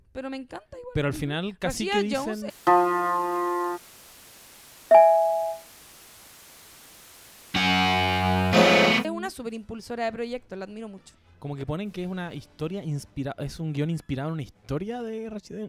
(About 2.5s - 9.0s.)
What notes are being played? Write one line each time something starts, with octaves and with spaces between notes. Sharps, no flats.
F3
E5 G#5
F#2 F#5
F2 G#2 F#3 A3 B3
A3 B3